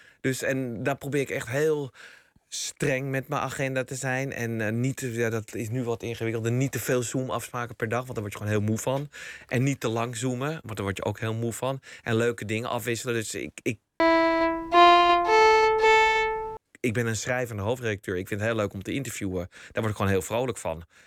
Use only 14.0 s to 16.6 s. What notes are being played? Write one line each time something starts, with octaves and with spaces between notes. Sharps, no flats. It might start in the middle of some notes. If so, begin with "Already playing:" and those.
Already playing: E4
F4
A4
A4